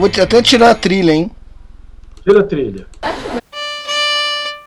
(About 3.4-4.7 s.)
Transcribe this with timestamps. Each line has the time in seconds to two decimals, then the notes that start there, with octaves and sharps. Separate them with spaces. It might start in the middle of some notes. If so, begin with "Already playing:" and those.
3.53 D5
3.87 D5